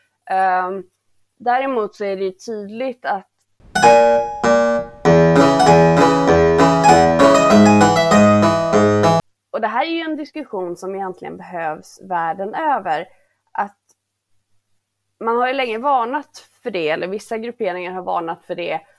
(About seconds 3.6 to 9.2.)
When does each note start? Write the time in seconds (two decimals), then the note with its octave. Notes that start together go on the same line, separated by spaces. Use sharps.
3.76 F#5
3.83 A#2 G#5
4.44 A#2
5.05 E2
5.36 C#3 E3
5.60 F#5
5.67 E2 G#5
5.97 C#3 E3
6.28 E2
6.59 C#3 E3
6.84 G#5
6.88 E2 F#5
7.19 C#3 E3 C#5
7.34 D#5
7.50 G#2 E5
7.66 G#5
7.81 E3 F#5
7.96 E5
8.11 G#2 D#5
8.43 E3
8.73 G#2
9.03 E3